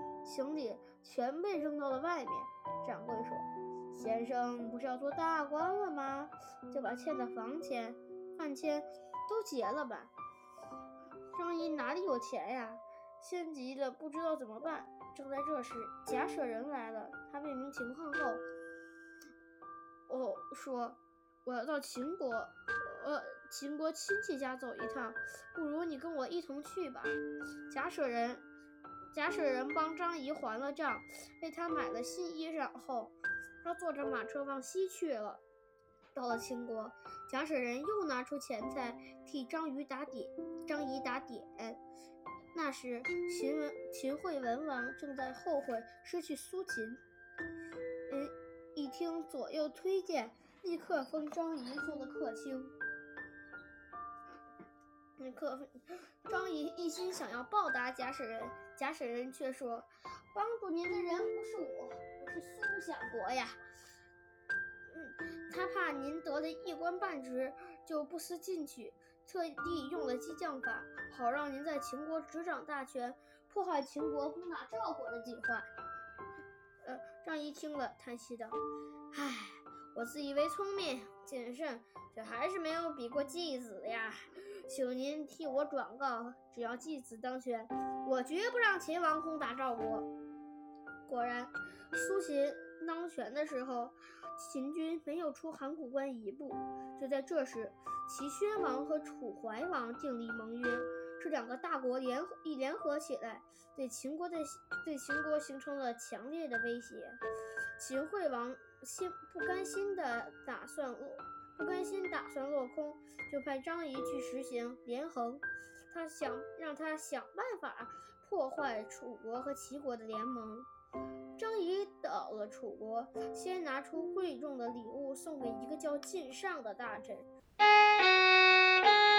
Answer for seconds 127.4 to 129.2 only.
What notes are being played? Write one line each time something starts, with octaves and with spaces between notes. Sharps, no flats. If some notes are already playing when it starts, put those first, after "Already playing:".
G#4
F#4
G#4